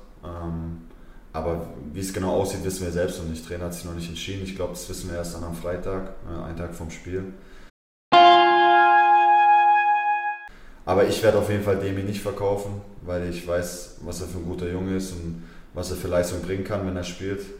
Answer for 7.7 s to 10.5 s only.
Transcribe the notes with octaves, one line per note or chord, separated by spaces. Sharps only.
F4 G#5